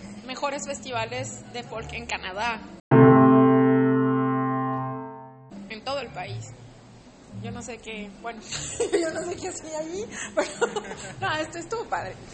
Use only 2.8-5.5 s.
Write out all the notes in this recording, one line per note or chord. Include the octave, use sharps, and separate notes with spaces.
C3 A3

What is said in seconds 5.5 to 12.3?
en todo el país. Yo no sé qué, bueno, yo no sé qué hacía allí, pero no, esto estuvo padre.